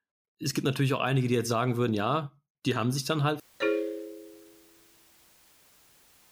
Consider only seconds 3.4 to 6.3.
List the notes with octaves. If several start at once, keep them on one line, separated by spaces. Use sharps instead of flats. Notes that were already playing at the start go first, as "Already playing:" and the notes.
E4 G#4 C5 C#5